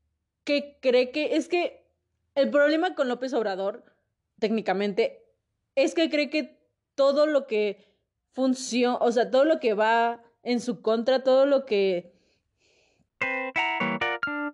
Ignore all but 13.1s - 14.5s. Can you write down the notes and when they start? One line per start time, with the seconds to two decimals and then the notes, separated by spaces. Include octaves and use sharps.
13.22 C4 B4 C5
13.56 E4 F#5 A#5
13.80 E3 G3 A#3 B4 C#5
14.01 F4 A#4 D5 F#5
14.23 D4 F6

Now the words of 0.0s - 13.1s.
que cree que es que el problema con López Obrador, técnicamente, es que cree que todo lo que funciona, o sea, todo lo que va en su contra, todo lo que